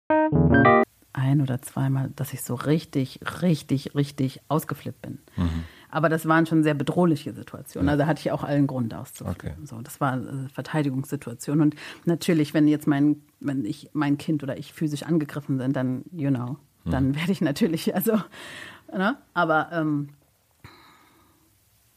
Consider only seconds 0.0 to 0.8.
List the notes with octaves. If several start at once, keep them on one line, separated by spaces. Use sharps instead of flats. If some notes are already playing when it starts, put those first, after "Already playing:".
D#4
E2 D3
A#2 C#3 G6
A#3 F4 G4 D#5 D6 B6